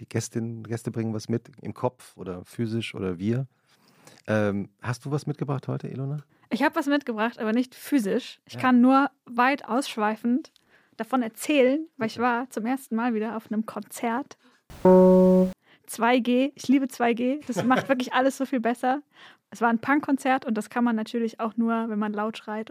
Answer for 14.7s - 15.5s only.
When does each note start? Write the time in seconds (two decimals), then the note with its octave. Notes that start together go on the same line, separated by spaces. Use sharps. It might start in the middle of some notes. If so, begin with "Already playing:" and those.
14.85 F#3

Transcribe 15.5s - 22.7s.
2G, ich liebe 2G, das macht wirklich alles so viel besser. Es war ein Punkkonzert und das kann man natürlich auch nur, wenn man laut schreit